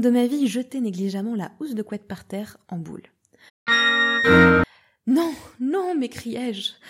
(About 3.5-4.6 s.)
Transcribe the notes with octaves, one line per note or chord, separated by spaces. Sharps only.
A#3 C#4 A#6
F2 C4 D4 D#4 A#4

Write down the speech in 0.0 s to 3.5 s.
de ma vie jeter négligemment la housse de couette par terre en boule.